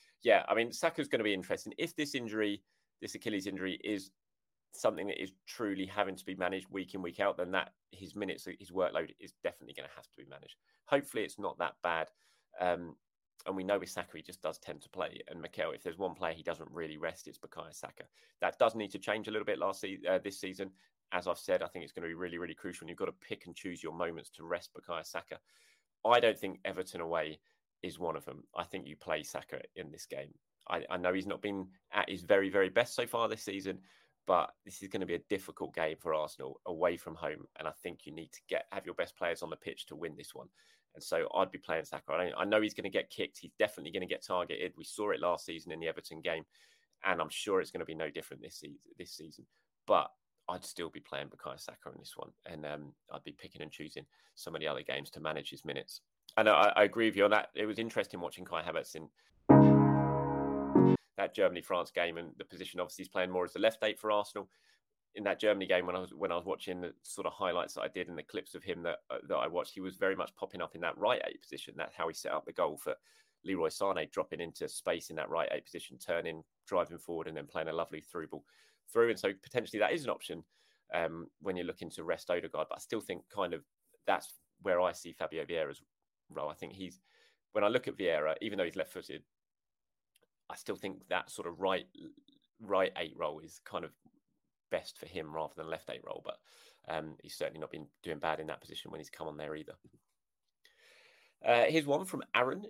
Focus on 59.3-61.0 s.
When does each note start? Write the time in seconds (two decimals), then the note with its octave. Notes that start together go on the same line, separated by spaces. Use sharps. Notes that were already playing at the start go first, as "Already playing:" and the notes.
59.49 C#2 C#3 G#3 D#4
60.75 C#3 F#3 A#3